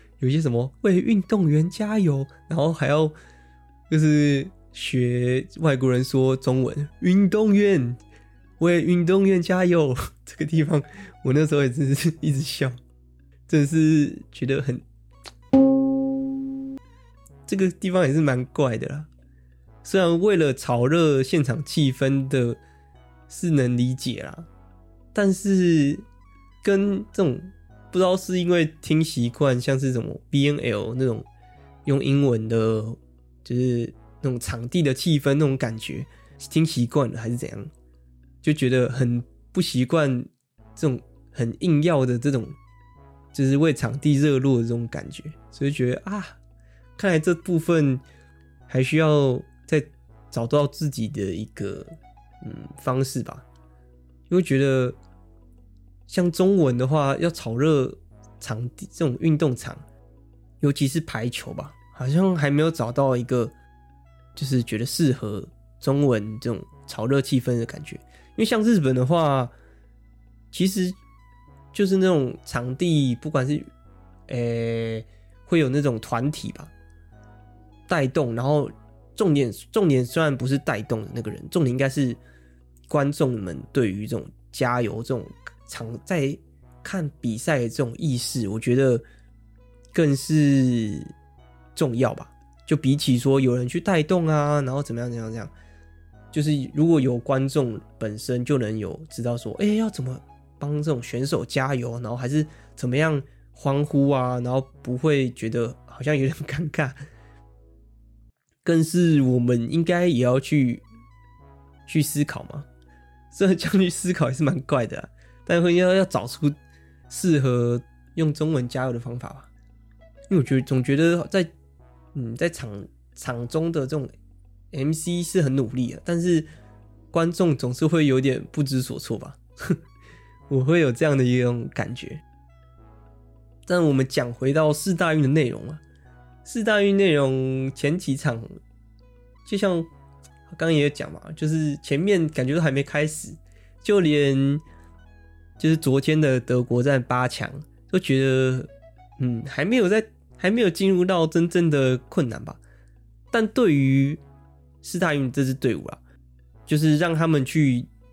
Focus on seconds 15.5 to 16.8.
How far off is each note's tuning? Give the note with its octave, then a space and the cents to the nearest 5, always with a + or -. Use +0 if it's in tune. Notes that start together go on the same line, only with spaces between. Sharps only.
C4 +45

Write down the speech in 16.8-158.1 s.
这个地方也是蛮怪的啦。虽然为了炒热现场气氛的是能理解啦，但是跟这种 不知道是因为听习惯，像是什么 BNL 那种。用英文的，就是那种场地的气氛，那种感觉，听习惯了还是怎样，就觉得很不习惯这种很硬要的这种，就是为场地热络的这种感觉，所以觉得啊，看来这部分还需要再找到自己的一个嗯方式吧，因为觉得像中文的话，要炒热场地这种运动场，尤其是排球吧。好像还没有找到一个，就是觉得适合中文这种炒热气氛的感觉。因为像日本的话，其实就是那种场地，不管是诶、会有那种团体吧带动，然后重点重点虽然不是带动的那个人，重点应该是观众们对于这种加油这种场在看比赛的这种意识，我觉得更是重要吧。就比起说有人去带动啊，然后怎么样怎么样这样，就是如果有观众本身就能有知道说，哎、要怎么帮这种选手加油，然后还是怎么样欢呼啊，然后不会觉得好像有点尴尬。更是我们应该也要去去思考嘛，这样去思考也是蛮怪的、但是要要找出适合用中文加油的方法吧，因为我觉得总觉得在。嗯，在场场中的这种 MC 是很努力的，但是 观众总是会有点不知所措吧？我会有这样的一种感觉。但我们讲回到四大运的内容啊，四大运内容前几场，就像刚刚也有讲嘛，就是前面感觉都还没开始，就连就是昨天的德国战八强，都觉得嗯还没有在。还没有进入到真正的困难吧，但对于四大运这支队伍啊，就是让他们去